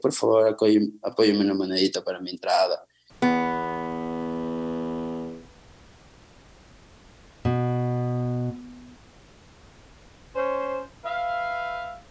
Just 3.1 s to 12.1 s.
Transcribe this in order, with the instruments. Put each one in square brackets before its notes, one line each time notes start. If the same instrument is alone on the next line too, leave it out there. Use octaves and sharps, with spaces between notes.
[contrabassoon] E2 [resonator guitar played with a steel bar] B3
[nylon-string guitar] B2
[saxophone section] C#4 C5
B4 E5 F5